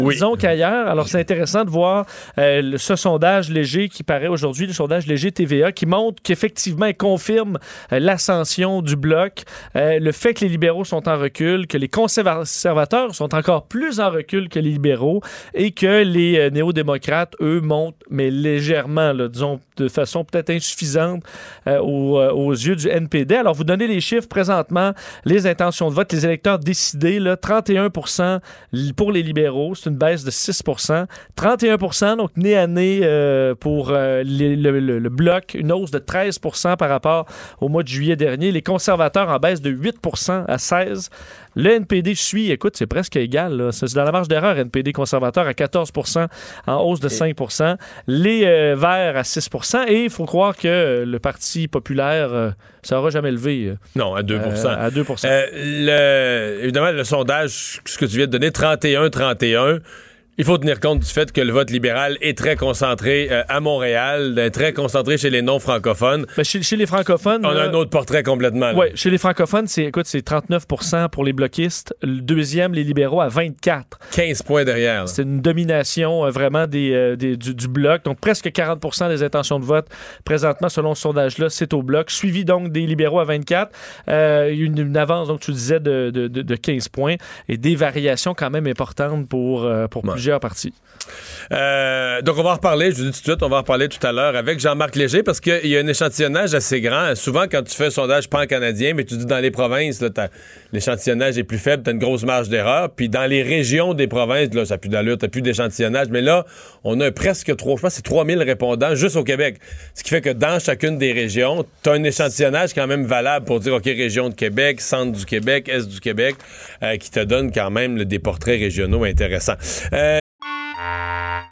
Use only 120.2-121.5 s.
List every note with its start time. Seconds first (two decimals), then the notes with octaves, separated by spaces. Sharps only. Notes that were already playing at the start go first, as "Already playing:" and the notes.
120.42 D4 C#6
120.74 F2 A#5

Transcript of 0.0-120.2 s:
Oui. disons, qu'ailleurs. Alors, c'est intéressant de voir euh, ce sondage léger qui paraît aujourd'hui, le sondage léger TVA, qui montre qu'effectivement, il confirme euh, l'ascension du bloc, euh, le fait que les libéraux sont en recul, que les conservateurs sont encore plus en recul que les libéraux et que les euh, néo-démocrates, eux, montent, mais légèrement, disons, de façon peut-être insuffisante euh, aux, euh, aux yeux du NPD. Alors, vous donnez les chiffres présentement, les intentions de vote, les électeurs décidés, là, 31% pour les libéraux, c'est une baisse de 6% 31% donc nez à nez pour le bloc, une hausse de 13% par rapport au mois de juillet dernier. Les conservateurs en baisse de 8% à 16 le NPD suit, écoute, c'est presque égal. là. C'est dans la marge d'erreur, NPD conservateur à 14% en hausse de 5% Les euh, Verts à 6% Et il faut croire que euh, le Parti populaire, euh, ça n'aura jamais levé. euh, Non, à 2% euh, à 2 Euh, le- évidemment, le sondage, ce que tu viens de donner, 31-31, il faut tenir compte du fait que le vote libéral est très concentré euh, à Montréal, euh, très concentré chez les non-francophones. Ben, chez, chez les francophones. On a un autre portrait complètement. Ouais, chez les francophones, c'est écoute, c'est 39% pour les bloquistes. Le deuxième, les libéraux, à 24. 15 points derrière. C'est une domination euh, vraiment des, euh, des- du, du bloc. Donc, presque 40% des intentions de vote présentement, selon ce sondage-là, c'est au bloc. Suivi donc des libéraux à 24. Euh, il y a une, une avance, donc tu disais, de, de, de- de 15 points et des variations quand même importantes pour, euh, pour Ouais. plusieurs Euh, donc, on va en reparler, je vous dis tout de suite, on va en reparler tout à l'heure avec Jean-Marc Léger parce qu'il y a un échantillonnage assez grand. Souvent, quand tu fais un sondage pan-canadien, mais tu dis dans les provinces, l'échantillonnage est plus faible, tu as une grosse marge d'erreur. Puis dans les régions des provinces, là, ça n'a plus d'allure, tu plus d'échantillonnage. Mais là, on a presque trois, je pense c'est 3000 répondants juste au Québec. Ce qui fait que dans chacune des régions, tu as un échantillonnage quand même valable pour dire, OK, région de Québec, centre du Québec, est du Québec, euh, qui te donne quand même des portraits régionaux intéressants. Euh,